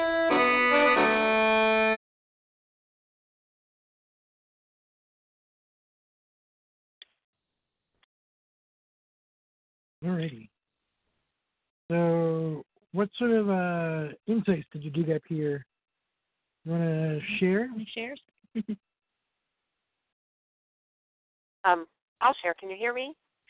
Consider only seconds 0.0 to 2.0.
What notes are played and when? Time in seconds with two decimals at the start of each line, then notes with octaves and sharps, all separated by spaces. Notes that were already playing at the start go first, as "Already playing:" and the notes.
Already playing: E4
0.30 D3 F#3 B3
0.72 D4
0.85 B3
0.96 D3 F#3 A3